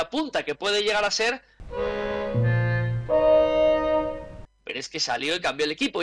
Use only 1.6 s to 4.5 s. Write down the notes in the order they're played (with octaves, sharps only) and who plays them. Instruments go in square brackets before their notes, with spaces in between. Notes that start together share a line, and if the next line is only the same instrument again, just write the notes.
[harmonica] G#3 B4 C#5
[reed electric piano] A#2 [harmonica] F3
[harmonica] D#4 [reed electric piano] B4 C#5 D#5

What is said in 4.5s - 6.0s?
pero es que salió y cambió el equipo.